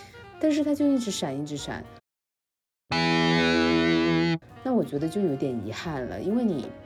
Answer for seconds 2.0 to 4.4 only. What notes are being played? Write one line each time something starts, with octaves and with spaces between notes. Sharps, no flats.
E2 E3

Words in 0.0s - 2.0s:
但是她就一直闪，一直闪。